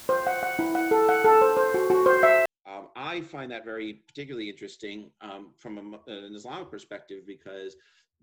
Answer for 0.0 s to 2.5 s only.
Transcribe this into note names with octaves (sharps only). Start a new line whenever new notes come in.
C5
F#5
F#5
E4
F#5
A4
F#5
A4
C5
C5
F#4
F#4
C5
E5